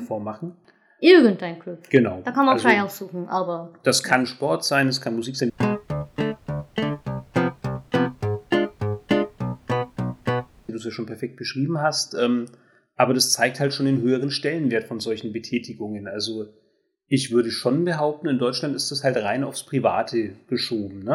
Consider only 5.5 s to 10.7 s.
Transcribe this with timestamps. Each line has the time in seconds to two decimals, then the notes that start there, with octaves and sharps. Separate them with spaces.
5.60 B2 G#3
5.90 D2
6.18 D3 A3
6.48 D2
6.78 D3 A3
7.06 C2
7.36 C3 F3 B3
7.64 C2
7.94 C3 F3 B3
8.22 G#2
8.52 G#3 D4 F4
8.81 G#2
9.11 G#3 D4 F4
9.40 B1
9.70 B2 B3
9.98 B1
10.27 B2 B3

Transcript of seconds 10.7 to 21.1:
wie du es ja schon perfekt beschrieben hast. Ähm, aber das zeigt halt schon den höheren Stellenwert von solchen Betätigungen. Also ich würde schon behaupten, in Deutschland ist das halt rein aufs Private geschoben. Ne?